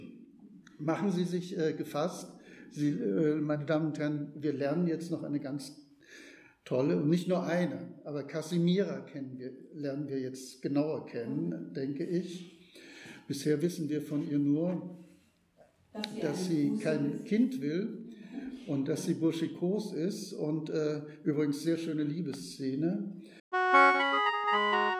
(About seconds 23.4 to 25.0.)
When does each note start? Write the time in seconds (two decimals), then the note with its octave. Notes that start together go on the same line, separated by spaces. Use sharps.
23.53 F#4
23.73 C#4 C#6
23.94 C#4
23.99 B5
24.12 G#4
24.26 A#5
24.33 G#4
24.47 A#5
24.52 G#3 B5
24.72 F#4 A#5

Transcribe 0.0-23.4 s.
Machen Sie sich äh, gefasst. Sie, äh, meine Damen und Herren, wir lernen jetzt noch eine ganz tolle und nicht nur eine, aber Casimira kennen wir, lernen wir jetzt genauer kennen, denke ich. Bisher wissen wir von ihr nur, dass sie, dass sie kein Kind will und dass sie burschikos ist und äh, übrigens sehr schöne Liebesszene,